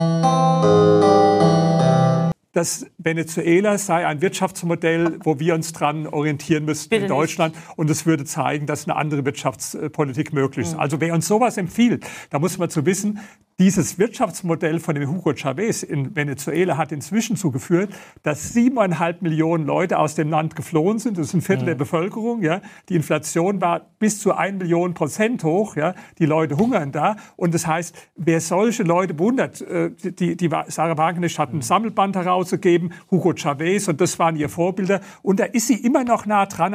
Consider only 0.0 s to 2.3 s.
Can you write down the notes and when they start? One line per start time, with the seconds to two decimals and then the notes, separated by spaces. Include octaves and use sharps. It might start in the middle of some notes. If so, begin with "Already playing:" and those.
Already playing: E3
0.23 C4
0.63 G#2
1.02 G3
1.40 E3
1.80 C3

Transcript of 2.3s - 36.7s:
dass Venezuela sei ein Wirtschaftsmodell, wo wir uns dran orientieren müssten Bitte in Deutschland. Nicht. Und es würde zeigen, dass eine andere Wirtschaftspolitik möglich ist. Mhm. Also wer uns sowas empfiehlt, da muss man zu wissen, dieses Wirtschaftsmodell von dem Hugo Chavez in Venezuela hat inzwischen zugeführt, dass siebeneinhalb Millionen Leute aus dem Land geflohen sind. Das ist ein Viertel mhm. der Bevölkerung. Ja. Die Inflation war bis zu ein Million Prozent hoch. Ja. Die Leute hungern da. Und das heißt, wer solche Leute bewundert, äh, die, die Sarah Wagenknecht hat ein Sammelband herausgegeben, Hugo Chavez, und das waren ihr Vorbilder. Und da ist sie immer noch nah dran.